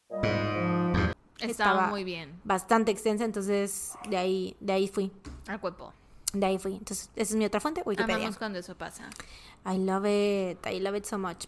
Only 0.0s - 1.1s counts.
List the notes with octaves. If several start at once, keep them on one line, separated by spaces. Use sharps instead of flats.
A#2 G3 D#5
G#2
F3
E2 G2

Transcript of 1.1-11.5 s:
Estaba muy bien. bastante extensa, entonces de ahí, de ahí fui, Al cuerpo. de ahí fui. Entonces, esa es mi otra fuente, Wikipedia. Amamos cuando eso pasa. I love it, I love it so much.